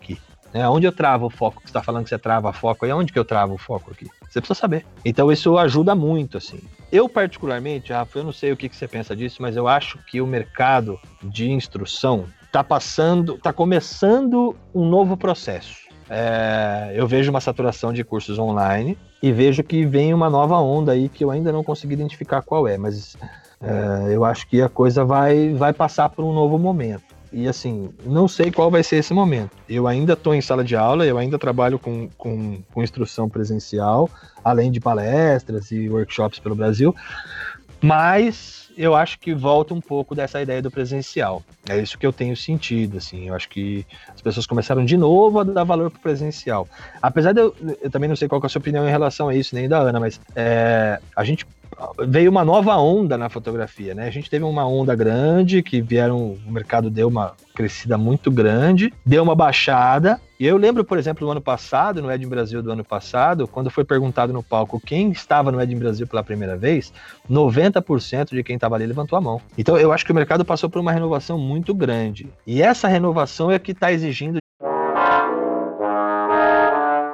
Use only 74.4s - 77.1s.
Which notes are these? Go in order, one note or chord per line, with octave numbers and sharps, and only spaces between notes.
D#2 C#3
F2 D3 G3 C#4 F4
B1 E2
G#2
A3 D#4 F4 G#4
D3